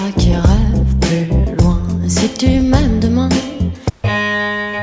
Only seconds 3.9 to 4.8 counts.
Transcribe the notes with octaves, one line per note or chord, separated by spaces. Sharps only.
G#2 G#3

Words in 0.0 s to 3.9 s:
qui rêvent plus loin. Si tu m'aimes demain,